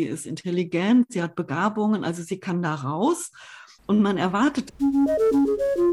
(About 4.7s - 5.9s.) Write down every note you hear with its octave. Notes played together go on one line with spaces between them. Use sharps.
C#4
C#4
D#5
A4
C#4
G#4
C#5
F4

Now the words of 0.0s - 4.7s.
ist intelligent, sie hat Begabungen, also sie kann da raus. Und man erwartet